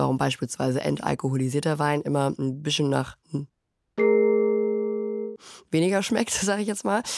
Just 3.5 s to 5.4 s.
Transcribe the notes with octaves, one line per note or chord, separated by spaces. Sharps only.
A3 G#4 A#4 C7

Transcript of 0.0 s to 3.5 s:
warum beispielsweise entalkoholisierter Wein immer ein bisschen nach